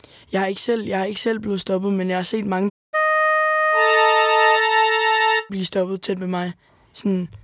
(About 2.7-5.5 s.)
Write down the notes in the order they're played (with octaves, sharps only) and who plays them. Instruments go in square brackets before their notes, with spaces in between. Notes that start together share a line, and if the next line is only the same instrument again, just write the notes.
[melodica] D#5
[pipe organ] A4 A5 A#5